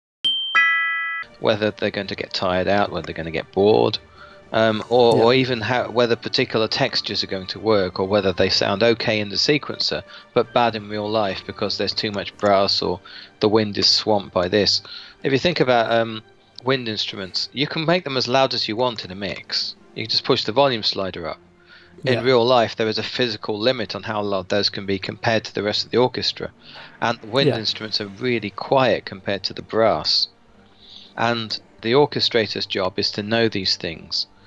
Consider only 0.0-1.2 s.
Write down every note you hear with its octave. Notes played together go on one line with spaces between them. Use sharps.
G7
E6 G#6 B6 D#7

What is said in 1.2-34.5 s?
whether they're going to get tired out, whether they're going to get bored, um, or, or even how whether particular textures are going to work, or whether they sound okay in the sequencer but bad in real life because there's too much brass or the wind is swamped by this. If you think about um, wind instruments, you can make them as loud as you want in a mix. You can just push the volume slider up. In Yeah. real life, there is a physical limit on how loud those can be compared to the rest of the orchestra, and the wind Yeah. instruments are really quiet compared to the brass. And the orchestrator's job is to know these things